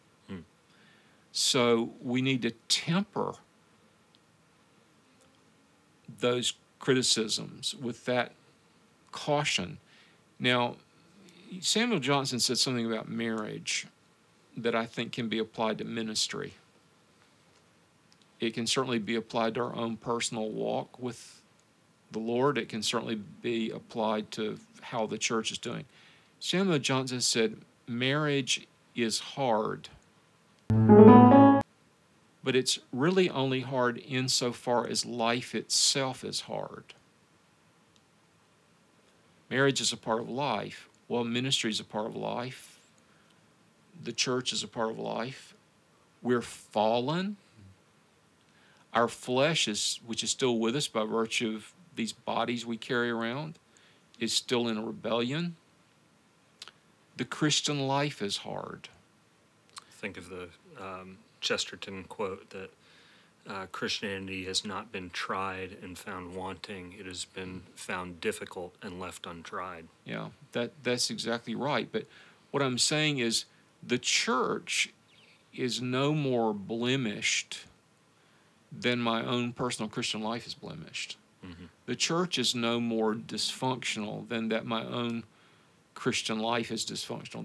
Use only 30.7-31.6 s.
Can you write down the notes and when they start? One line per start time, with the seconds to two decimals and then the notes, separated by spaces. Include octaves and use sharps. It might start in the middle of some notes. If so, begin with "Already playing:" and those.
Already playing: A2
30.89 G#3
30.98 A3
31.08 B3
31.31 C#4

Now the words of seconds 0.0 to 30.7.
Hmm. So we need to temper those criticisms with that caution. Now, Samuel Johnson said something about marriage that I think can be applied to ministry. It can certainly be applied to our own personal walk with the Lord. It can certainly be applied to how the church is doing. Samuel Johnson said, marriage is hard,